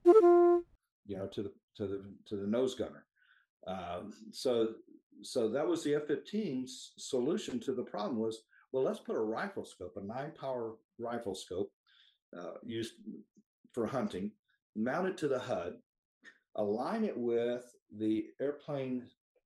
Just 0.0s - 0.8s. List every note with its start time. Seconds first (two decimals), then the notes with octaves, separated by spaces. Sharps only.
0.06 F4
0.14 A4
0.22 F4